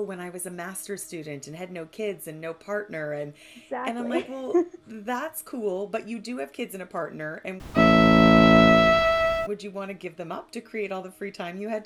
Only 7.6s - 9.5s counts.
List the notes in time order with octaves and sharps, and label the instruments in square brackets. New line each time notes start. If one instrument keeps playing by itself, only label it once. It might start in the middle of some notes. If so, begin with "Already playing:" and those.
[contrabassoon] A1 [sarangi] E5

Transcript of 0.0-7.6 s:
when i was a master's student and had no kids and no partner and exactly. and i'm like well that's cool but you do have kids and a partner and